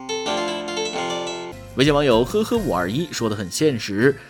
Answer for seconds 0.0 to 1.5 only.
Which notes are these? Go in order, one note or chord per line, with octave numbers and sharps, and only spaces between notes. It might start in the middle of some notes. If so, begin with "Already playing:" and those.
Already playing: C3
A4
D2 D3 F3 G4
F4
E4
F4
A4
E5
F2 C3 F3
D5
E5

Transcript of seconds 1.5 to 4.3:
微信网友呵呵五二一说的很现实，